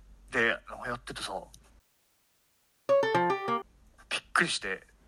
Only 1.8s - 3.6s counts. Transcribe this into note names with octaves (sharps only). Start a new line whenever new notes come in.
C#5
A4
F3
G4
A#3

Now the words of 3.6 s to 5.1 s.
びっくりして、